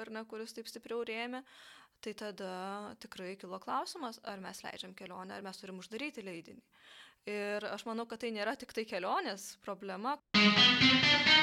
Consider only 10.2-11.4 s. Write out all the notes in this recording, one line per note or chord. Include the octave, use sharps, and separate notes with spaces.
G#3
B3
C4
D4
D#4